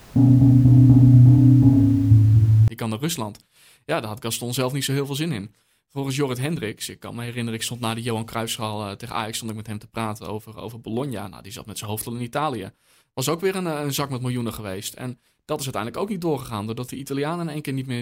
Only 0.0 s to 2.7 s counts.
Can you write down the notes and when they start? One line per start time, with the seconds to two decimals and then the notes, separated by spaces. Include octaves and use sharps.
0.16 B2 B3 C#4
0.41 B2 B3 C#4
0.64 B2 C4 D4
0.89 B2 B3 C#4
1.13 B2
1.25 C4 D4
1.38 B2
1.62 A2 B3 C#4
1.87 A2
2.11 A2
2.35 A2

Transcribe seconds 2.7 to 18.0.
Die kan naar Rusland. Ja, daar had Gaston zelf niet zo heel veel zin in. Volgens Jorrit Hendricks, ik kan me herinneren, ik stond na de Johan Cruijffschaal uh, tegen Ajax, stond ik met hem te praten over, over Bologna. Nou, die zat met zijn hoofd al in Italië. Was ook weer een, eh, een, zak met miljoenen geweest. En dat is uiteindelijk ook niet doorgegaan, doordat de Italianen in één keer niet meer,